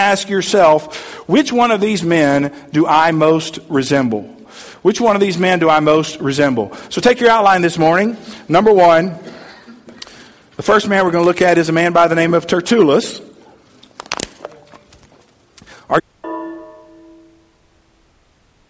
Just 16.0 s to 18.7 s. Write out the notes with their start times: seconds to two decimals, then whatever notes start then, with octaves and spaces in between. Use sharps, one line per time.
16.24 E4 A4 D#5 B5 C#6